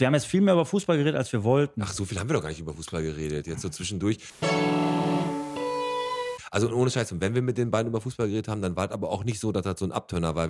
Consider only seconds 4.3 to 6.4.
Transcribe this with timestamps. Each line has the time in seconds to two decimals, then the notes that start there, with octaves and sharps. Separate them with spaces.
4.42 D3 E3 F#3 A4 C#5
5.57 B4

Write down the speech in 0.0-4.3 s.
Wir haben jetzt viel mehr über Fußball geredet, als wir wollten. Ach, so viel haben wir doch gar nicht über Fußball geredet. Jetzt so zwischendurch.